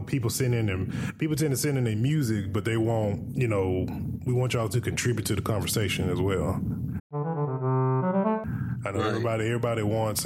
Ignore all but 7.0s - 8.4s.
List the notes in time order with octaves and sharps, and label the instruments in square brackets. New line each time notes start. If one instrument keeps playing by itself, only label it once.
[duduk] D3
E3
D3
C3
C3
F#3
G3
A3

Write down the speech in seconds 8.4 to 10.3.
I know right. everybody. Everybody wants